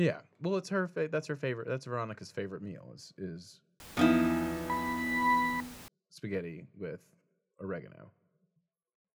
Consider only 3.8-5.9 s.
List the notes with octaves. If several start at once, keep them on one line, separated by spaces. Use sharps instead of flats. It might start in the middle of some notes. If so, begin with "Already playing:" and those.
E2 F3 D#4 E4
B5